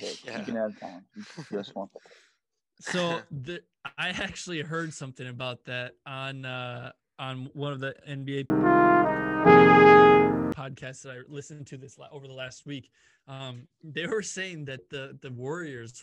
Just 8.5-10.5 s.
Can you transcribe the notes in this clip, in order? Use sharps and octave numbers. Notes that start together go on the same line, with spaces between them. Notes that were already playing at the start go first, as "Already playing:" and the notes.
Already playing: C2 C3 D#3 G#3
F4
D#4
F2 C3 D#3 A#3 G#4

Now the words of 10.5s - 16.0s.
podcasts that I listened to this over the last week. Um, they were saying that the the Warriors